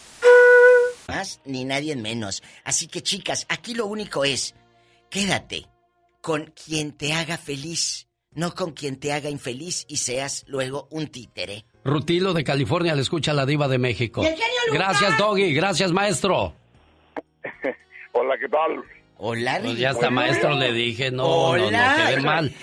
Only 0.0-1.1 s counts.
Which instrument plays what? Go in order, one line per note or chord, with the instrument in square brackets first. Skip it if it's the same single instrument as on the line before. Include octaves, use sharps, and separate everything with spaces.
[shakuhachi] B4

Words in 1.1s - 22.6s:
Es más, ni nadie menos. Así que chicas, aquí lo único es, quédate con quien te haga feliz, no con quien te haga infeliz y seas luego un títere. Rutilo de California le escucha a la Diva de México. Gracias, Doggy. Gracias, maestro. Hola, ¿qué tal? Hola, Pues ya hasta maestro le dije, no, no, no, quedé mal.